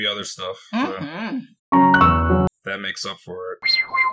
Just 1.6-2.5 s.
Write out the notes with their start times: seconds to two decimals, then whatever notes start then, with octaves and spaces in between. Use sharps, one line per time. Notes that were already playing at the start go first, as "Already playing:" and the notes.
1.72 C#3 F#3 C#4 A#5 C#6
1.94 F#6
2.01 E2 C#6 E6
2.29 C#3 F#3 C#4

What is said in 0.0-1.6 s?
be other stuff. So Mhm.